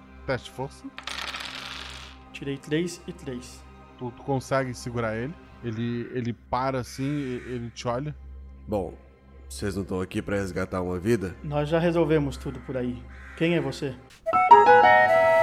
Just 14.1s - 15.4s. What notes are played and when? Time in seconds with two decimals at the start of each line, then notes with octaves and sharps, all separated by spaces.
14.26 E5
14.33 F#5 E6
14.51 G#4 A#5
14.66 B4 G#5
14.83 D#5 F#5
15.08 E5